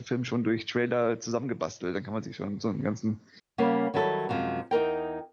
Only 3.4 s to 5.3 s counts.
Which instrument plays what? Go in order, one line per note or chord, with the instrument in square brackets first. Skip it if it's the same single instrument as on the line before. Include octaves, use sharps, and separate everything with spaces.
[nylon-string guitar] C#3 G3 A#3 B3 C#4
D#3 F#3 G3 E4 A4
F#2 C3 F3 G#3
E2 D#4 A#4 G5